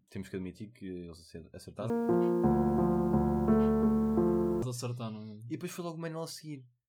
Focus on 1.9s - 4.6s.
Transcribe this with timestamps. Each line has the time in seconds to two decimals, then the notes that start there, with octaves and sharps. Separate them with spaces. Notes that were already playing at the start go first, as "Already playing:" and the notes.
Already playing: A#3
2.09 F3
2.44 D2
2.78 F3
3.13 D2
3.48 A3
3.83 A3
4.17 F3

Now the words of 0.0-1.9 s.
Temos que admitir que eles acer- acertaram.